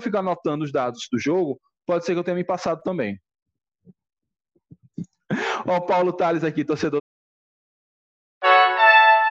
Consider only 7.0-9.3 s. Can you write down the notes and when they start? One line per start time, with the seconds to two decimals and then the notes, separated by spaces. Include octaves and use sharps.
8.43 F#4 A4 B4 C#5 F#5
8.77 E5 A5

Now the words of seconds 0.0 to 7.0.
fico anotando os dados do jogo, pode ser que eu tenha me passado também. Ó, o Paulo Tales aqui, torcedor